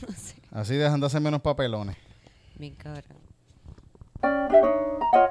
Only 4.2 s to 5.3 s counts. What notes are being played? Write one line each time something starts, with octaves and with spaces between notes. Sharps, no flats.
C#4 D5 G5
D4 G4 E5
D4 D#4 C#5
A#5
F4 C#5 D#5 F#5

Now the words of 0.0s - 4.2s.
Así dejan de hacer menos papelones. bien cabrón.